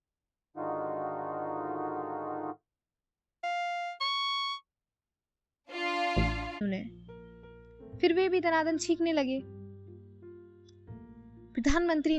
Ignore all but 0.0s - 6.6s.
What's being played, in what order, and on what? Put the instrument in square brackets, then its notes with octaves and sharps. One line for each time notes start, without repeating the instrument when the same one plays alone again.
[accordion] G#2 D3 D#3 D#4 F4 F#4
[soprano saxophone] F5
C#6
[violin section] D4 F4 F5
[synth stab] A1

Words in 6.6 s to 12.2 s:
उन्हें। फिर वे भी दनादन छींकने लगे। प्रधानमंत्री